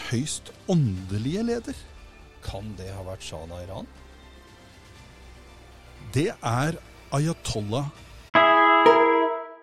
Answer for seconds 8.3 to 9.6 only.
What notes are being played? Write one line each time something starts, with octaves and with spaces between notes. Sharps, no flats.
E4 G#4 E5
A#4